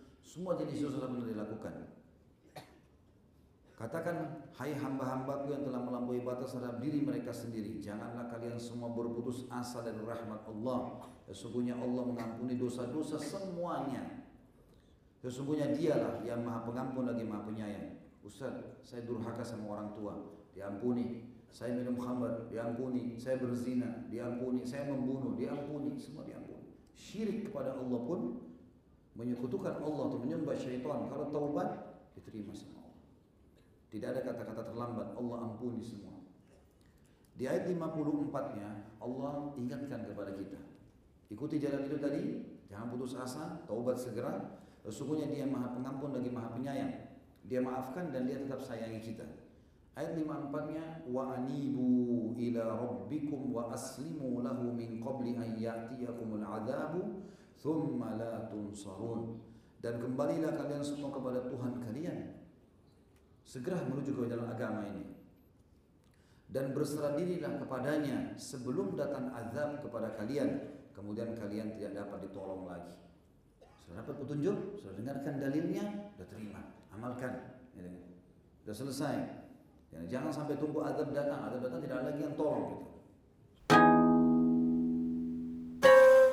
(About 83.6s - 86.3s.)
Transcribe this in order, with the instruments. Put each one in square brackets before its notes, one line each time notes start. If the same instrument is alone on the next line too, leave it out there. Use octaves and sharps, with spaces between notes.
[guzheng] E2 D#4 G#5
[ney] C5 [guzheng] C#5 A#5 B5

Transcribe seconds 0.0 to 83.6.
semua jenis dosa sudah dilakukan. Katakan, hai hamba-hambaku yang telah melampaui batas terhadap diri mereka sendiri. Janganlah kalian semua berputus asa dari rahmat Allah. Sesungguhnya Allah mengampuni dosa-dosa semuanya. Sesungguhnya dialah yang maha pengampun lagi maha penyayang. Ustaz, saya durhaka sama orang tua. Diampuni. Saya minum khamar, diampuni. Saya berzina, diampuni. Saya membunuh, diampuni. Semua diampuni. Syirik kepada Allah pun menyekutukan Allah atau menyembah syaitan. Kalau taubat, diterima sama tidak ada kata-kata terlambat, Allah ampuni semua. Di ayat 54-nya Allah ingatkan kepada kita. Ikuti jalan itu tadi, jangan putus asa, taubat segera. Sesungguhnya dia maha pengampun lagi maha penyayang. Dia maafkan dan dia tetap sayangi kita. Ayat 54-nya wa anibu ila rabbikum wa aslimu lahu min qabli an ya'tiyakumul adabu thumma la tunsarun. Dan kembalilah kalian semua kepada Tuhan kalian segera menuju ke jalan agama ini. Dan berserah dirilah kepadanya sebelum datang azab kepada kalian. Kemudian kalian tidak dapat ditolong lagi. Sudah dapat petunjuk sudah dengarkan dalilnya sudah terima. Amalkan ya, sudah selesai. Ya, jangan sampai tunggu azab datang. Azab datang tidak ada lagi yang tolong gitu.